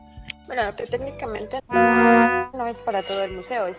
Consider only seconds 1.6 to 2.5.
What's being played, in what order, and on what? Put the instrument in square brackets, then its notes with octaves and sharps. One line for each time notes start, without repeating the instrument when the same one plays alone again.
[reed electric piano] F2 F#4 F5 [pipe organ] A#3 [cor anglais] B3